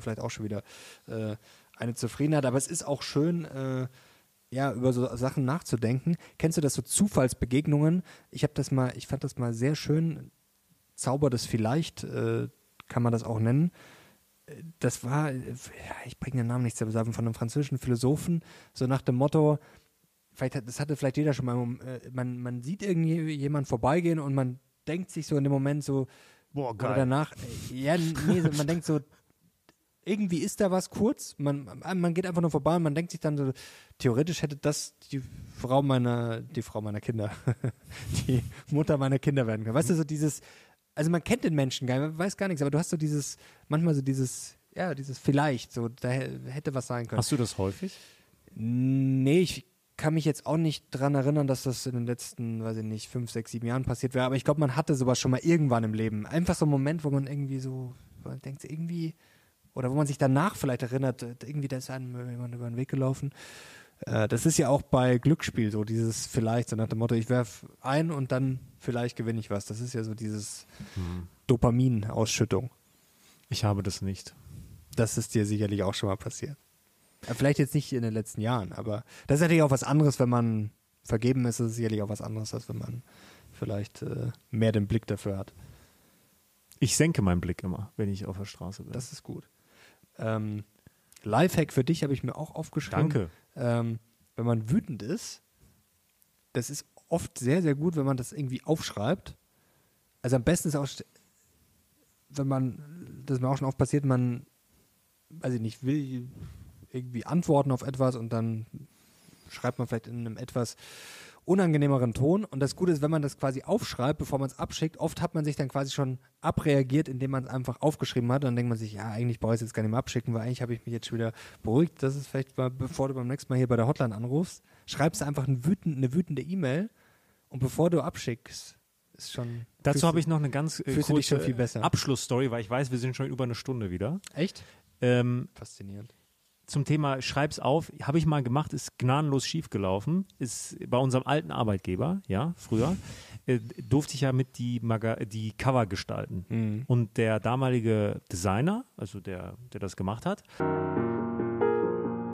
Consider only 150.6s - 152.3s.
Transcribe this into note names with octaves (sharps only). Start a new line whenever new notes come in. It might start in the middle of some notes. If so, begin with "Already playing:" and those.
Already playing: F#2 D#3 A#4
F#2
A#2
A#2
A#2
A#2 G#4 A#4
F3
A#2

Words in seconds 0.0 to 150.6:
vielleicht auch schon wieder äh, eine Zufriedenheit. Aber es ist auch schön, äh, ja, über so Sachen nachzudenken. Kennst du das so Zufallsbegegnungen? Ich habe das mal, ich fand das mal sehr schön. Zauber des Vielleicht äh, kann man das auch nennen. Das war, ich bringe den Namen nicht zu von einem französischen Philosophen, so nach dem Motto, vielleicht hat, das hatte vielleicht jeder schon mal, äh, man, man sieht irgendwie jemand vorbeigehen und man denkt sich so in dem Moment so, Boah, oder danach, äh, ja, nee, man denkt so, irgendwie ist da was kurz, man, man geht einfach nur vorbei und man denkt sich dann so, theoretisch hätte das die Frau meiner, die Frau meiner Kinder, die Mutter meiner Kinder werden können. Weißt du, so dieses, also man kennt den Menschen gar nicht, man weiß gar nichts, aber du hast so dieses, manchmal so dieses, ja, dieses vielleicht, so, da hätte was sein können. Hast du das häufig? Nee, ich kann mich jetzt auch nicht dran erinnern, dass das in den letzten, weiß ich nicht, fünf, sechs, sieben Jahren passiert wäre, aber ich glaube, man hatte sowas schon mal irgendwann im Leben. Einfach so ein Moment, wo man irgendwie so, man denkt irgendwie, oder wo man sich danach vielleicht erinnert, äh, irgendwie, da ist einem jemand über den Weg gelaufen. Äh, Das ist ja auch bei Glücksspiel so, dieses vielleicht, so nach dem Motto, ich werf ein und dann vielleicht gewinne ich was. Das ist ja so dieses Dopaminausschüttung. Ich habe das nicht. Das ist dir sicherlich auch schon mal passiert. Ja, Vielleicht jetzt nicht in den letzten Jahren, aber das ist natürlich auch was anderes, wenn man vergeben ist, ist es sicherlich auch was anderes, als wenn man vielleicht äh, mehr den Blick dafür hat. Ich senke meinen Blick immer, wenn ich auf der Straße bin. Das ist gut. Ähm, Lifehack für dich habe ich mir auch aufgeschrieben. Danke. Ähm, wenn man wütend ist, das ist oft sehr, sehr gut, wenn man das irgendwie aufschreibt. Also am besten ist auch, wenn man, das ist mir auch schon oft passiert, man, weiß ich nicht, will irgendwie antworten auf etwas und dann schreibt man vielleicht in einem etwas unangenehmeren Ton. Und das Gute ist, wenn man das quasi aufschreibt, bevor man es abschickt, oft hat man sich dann quasi schon abreagiert, indem man es einfach aufgeschrieben hat. Und dann denkt man sich, ja, eigentlich brauche ich es jetzt gar nicht mehr abschicken, weil eigentlich habe ich mich jetzt schon wieder beruhigt. Das ist vielleicht mal, bevor du beim nächsten Mal hier bei der Hotline anrufst, schreibst du einfach eine wütende, eine wütende E-Mail und bevor du abschickst, ist schon. Dazu habe ich noch eine ganz äh, kurze Abschlussstory, weil ich weiß, wir sind schon über eine Stunde wieder. Echt? Ähm, Faszinierend zum Thema Schreib's auf, habe ich mal gemacht, ist gnadenlos schiefgelaufen. Ist bei unserem alten Arbeitgeber, ja, früher, äh, durfte ich ja mit die, Maga die Cover gestalten. Mhm. Und der damalige Designer, also der, der das gemacht hat,